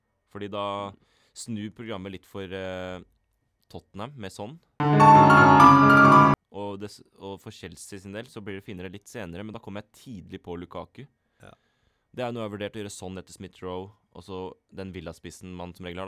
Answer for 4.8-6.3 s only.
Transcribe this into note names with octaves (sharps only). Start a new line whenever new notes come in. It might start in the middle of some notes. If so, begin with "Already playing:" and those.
Already playing: D3
G#3
A5 C#6
F#2
C#6 F6
F#2
C#3 B5 D6
G#3
F6
D6
D2 C#6
B5 D6